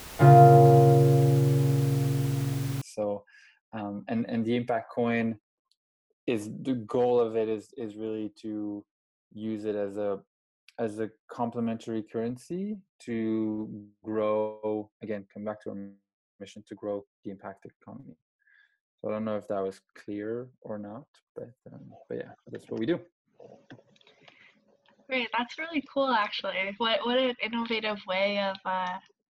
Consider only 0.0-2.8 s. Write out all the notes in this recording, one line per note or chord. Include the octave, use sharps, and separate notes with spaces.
A#2 C#3 F4